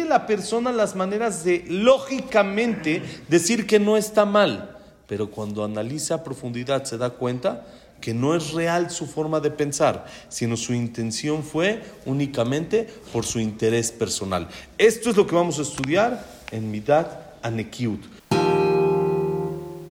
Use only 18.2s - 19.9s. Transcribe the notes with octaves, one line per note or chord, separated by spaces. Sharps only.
D#2 F3 G4 G#5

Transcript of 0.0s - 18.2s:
la persona las maneras de, lógicamente, decir que no está mal, pero cuando analiza a profundidad se da cuenta que no es real su forma de pensar, sino su intención fue únicamente por su interés personal. Esto es lo que vamos a estudiar en Midat Anekiut,